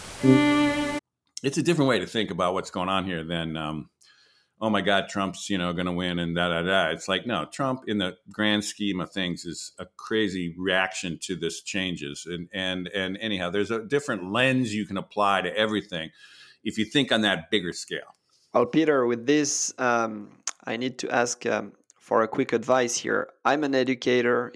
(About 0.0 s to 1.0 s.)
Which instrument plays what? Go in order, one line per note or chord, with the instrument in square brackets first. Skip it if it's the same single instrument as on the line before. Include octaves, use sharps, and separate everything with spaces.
[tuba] C3 [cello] D4